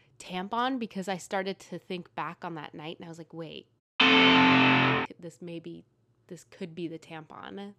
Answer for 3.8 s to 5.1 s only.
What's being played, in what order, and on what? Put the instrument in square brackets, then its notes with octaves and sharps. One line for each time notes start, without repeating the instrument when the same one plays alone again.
[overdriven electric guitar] C3 A4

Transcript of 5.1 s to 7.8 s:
this maybe. This could be the tampon.